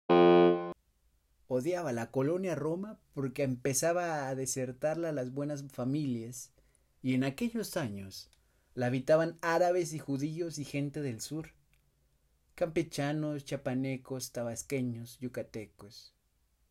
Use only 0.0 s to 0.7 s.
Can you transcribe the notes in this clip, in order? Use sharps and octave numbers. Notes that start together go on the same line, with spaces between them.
F2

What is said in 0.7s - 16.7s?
Odiaba la colonia Roma porque empezaba a desertarla a las buenas familias y en aquellos años la habitaban árabes y judíos y gente del sur, campechanos, chapanecos, tabasqueños, yucatecos.